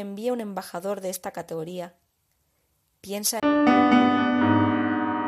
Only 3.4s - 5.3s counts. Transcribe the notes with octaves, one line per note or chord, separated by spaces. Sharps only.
D4
B3
B3
D4
G#2